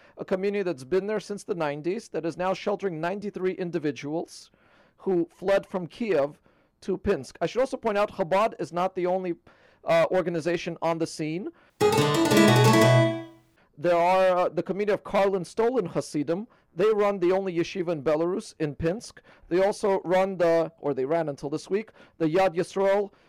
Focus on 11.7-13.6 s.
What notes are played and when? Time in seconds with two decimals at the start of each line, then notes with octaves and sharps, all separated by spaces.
11.81 F#2 G#4
11.92 A4
11.98 D3 G#3
12.14 F#2 E4
12.25 D4
12.31 D3 G#3
12.37 E4
12.48 B2 F#4
12.56 G#4
12.64 F#3 A3 A4
12.73 E4
12.81 B2